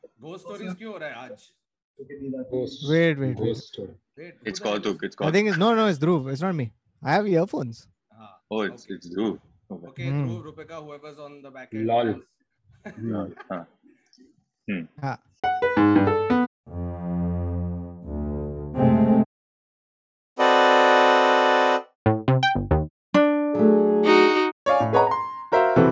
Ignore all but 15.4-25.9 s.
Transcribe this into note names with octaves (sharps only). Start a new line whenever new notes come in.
F#5
B4
G#2
G2
A4
B3
F2
D2
F#1 C3 G#3 A3 C4
C4 F#4 A4 B4 D5 D#5
A2
C3
G5
G1
D#2
D4
F#3 A3 G#4
D#4 F#4
C#5 D5 F5 G#5
A2
G#4 B4 C#5 D#5 F#5 A#5
A#5 C6
F#4 A#4 C5 E5 F5
C3 E3 C4 F#4 A4 B4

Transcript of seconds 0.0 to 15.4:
ghost stories क्यों हो रहा है आज Wait, wait, Ghost. wait. wait it's called. It's called. I think it's no, no, it's Dhruv. It's not me. I have earphones. Ah, oh, it's okay. it's Dhruv. Okay, okay mm. Dhruv, Rupika, whoever's on the back end. Lol. Ah. Hmm. Ah.